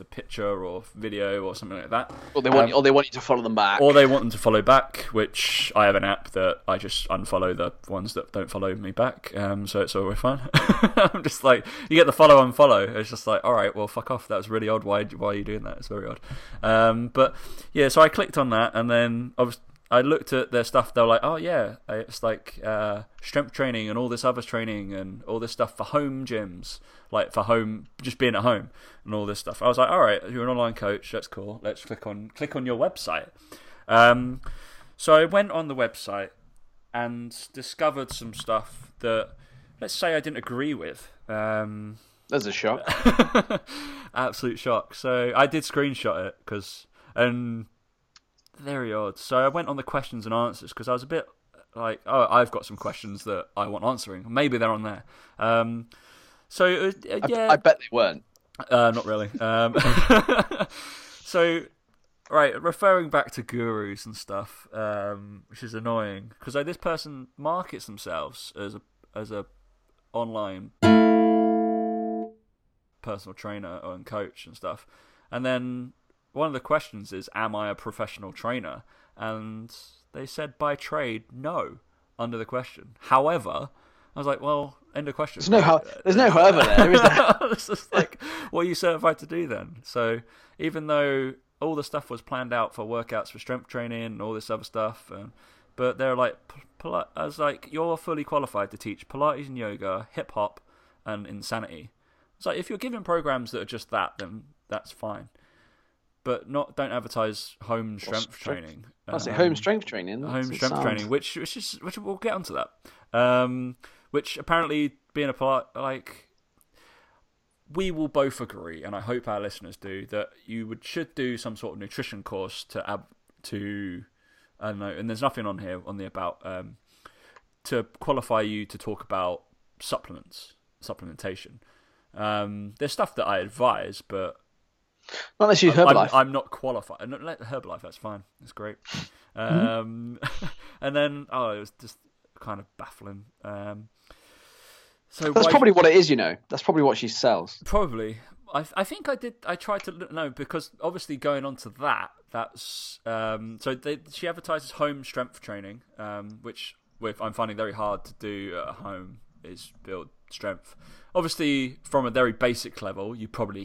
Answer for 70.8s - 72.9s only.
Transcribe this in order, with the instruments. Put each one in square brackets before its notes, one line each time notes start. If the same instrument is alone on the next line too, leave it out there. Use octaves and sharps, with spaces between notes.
[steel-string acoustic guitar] A3 E4 F5